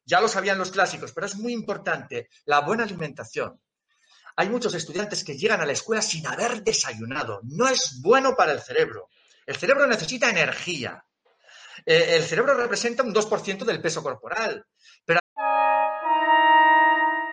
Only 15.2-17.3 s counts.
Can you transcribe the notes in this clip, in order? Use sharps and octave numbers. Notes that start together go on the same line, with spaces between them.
C#4 D5 D#5 G#5 A#5
D#4 E4 A#5